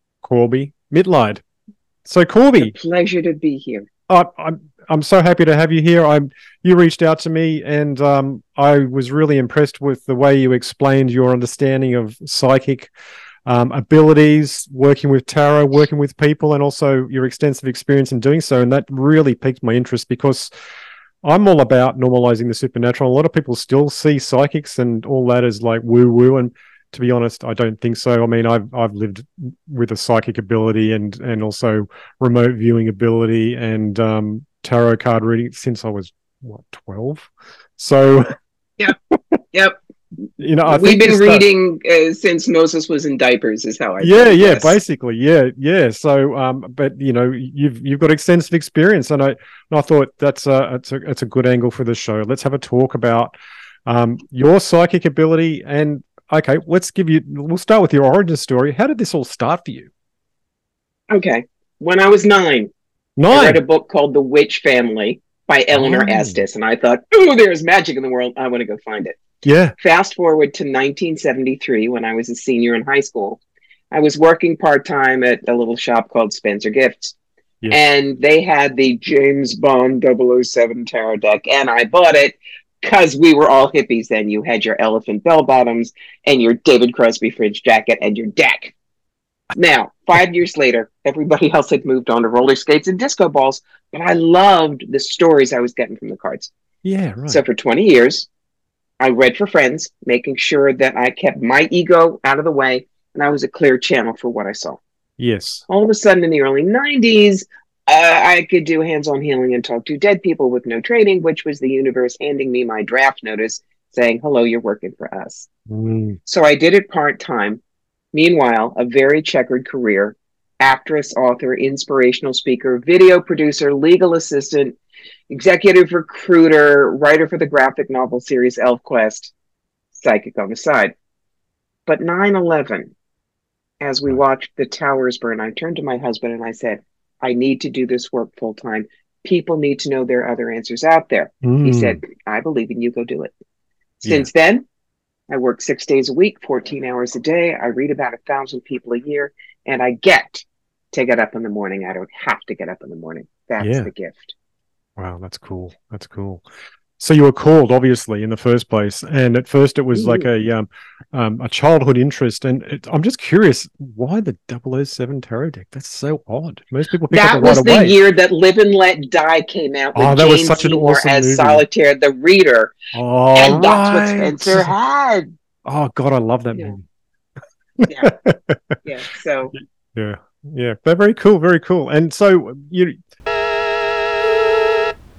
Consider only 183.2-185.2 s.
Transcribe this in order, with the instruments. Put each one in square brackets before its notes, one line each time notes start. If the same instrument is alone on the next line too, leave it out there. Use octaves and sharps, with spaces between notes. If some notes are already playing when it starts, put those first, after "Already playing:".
[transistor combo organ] G#4 A#4 E5
[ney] A4